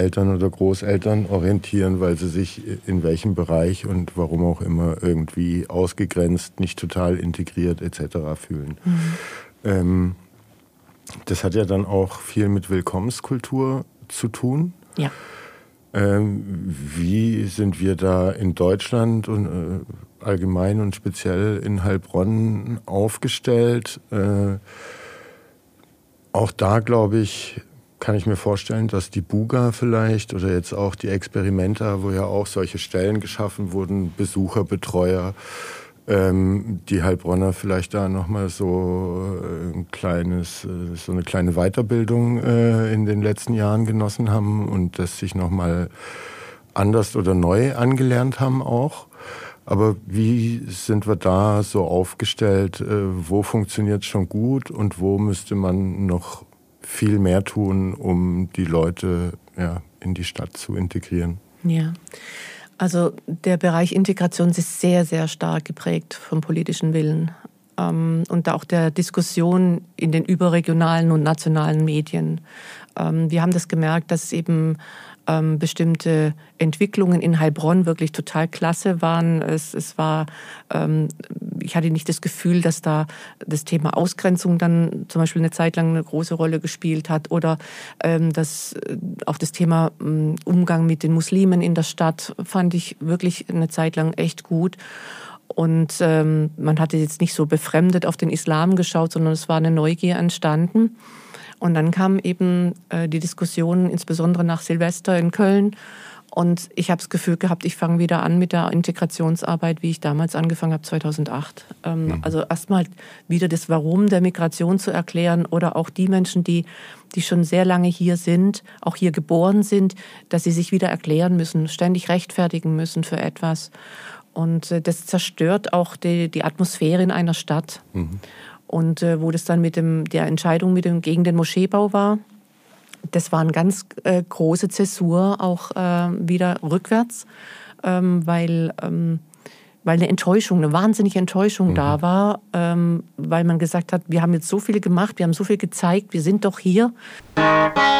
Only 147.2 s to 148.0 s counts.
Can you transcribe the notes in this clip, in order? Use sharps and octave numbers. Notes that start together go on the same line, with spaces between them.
D#3 G#3
G#3 C#4